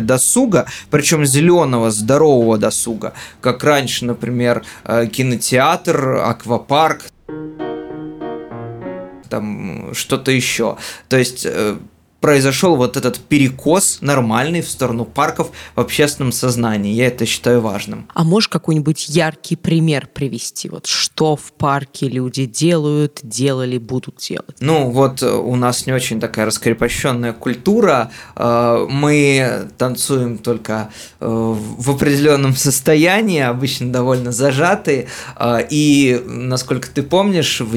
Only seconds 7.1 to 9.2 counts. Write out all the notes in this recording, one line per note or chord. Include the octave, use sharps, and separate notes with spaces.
D#3
A#3 D#4 F#4
D#3
A#3 D#4 F#4
A#2
F#3 C#4